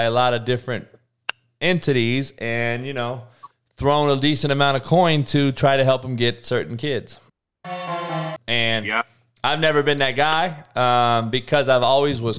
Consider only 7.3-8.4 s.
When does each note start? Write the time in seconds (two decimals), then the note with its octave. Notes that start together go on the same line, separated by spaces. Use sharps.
7.64 F3
7.87 E3
8.09 D#3